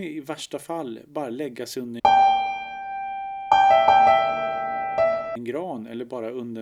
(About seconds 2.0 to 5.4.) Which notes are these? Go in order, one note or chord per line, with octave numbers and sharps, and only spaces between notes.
G5
G5
E5
G5
E5
E5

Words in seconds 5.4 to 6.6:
en gran eller bara under